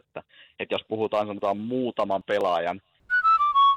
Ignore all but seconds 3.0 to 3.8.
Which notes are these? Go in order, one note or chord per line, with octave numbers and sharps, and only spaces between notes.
F#6
E6
D6
C#6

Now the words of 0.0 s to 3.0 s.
Että, että jos puhutaan sanotaan muutaman pelaajan